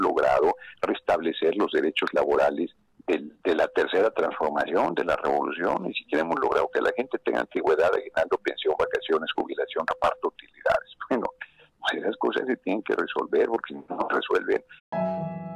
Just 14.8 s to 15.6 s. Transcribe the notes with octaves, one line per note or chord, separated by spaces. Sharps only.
F#2 E5 G#5
E3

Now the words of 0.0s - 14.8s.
logrado restablecer los derechos laborales de la tercera transformación, de la revolución, ni siquiera hemos logrado que la gente tenga antigüedad, aguinaldo, pensión, vacaciones, jubilación, reparto, utilidades. Bueno, pues esas cosas se tienen que resolver porque no resuelven